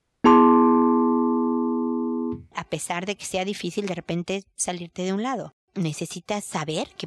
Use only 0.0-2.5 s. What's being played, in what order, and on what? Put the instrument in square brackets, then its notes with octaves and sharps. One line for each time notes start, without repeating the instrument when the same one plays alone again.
[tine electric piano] B3 E4 G#4 A5 C6 D6